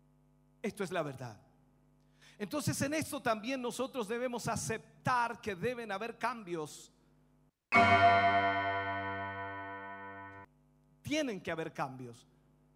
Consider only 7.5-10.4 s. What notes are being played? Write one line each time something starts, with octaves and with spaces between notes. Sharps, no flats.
G2 F5 D6 C#7 D#7